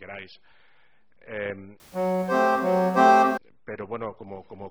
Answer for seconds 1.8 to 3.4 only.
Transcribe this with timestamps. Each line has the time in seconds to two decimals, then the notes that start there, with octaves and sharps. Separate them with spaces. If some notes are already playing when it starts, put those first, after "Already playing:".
1.95 F#3
2.28 A3 C4 G4 C5
2.62 F#3
2.95 A3 C4 G4 C5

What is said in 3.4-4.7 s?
pero bueno, como, como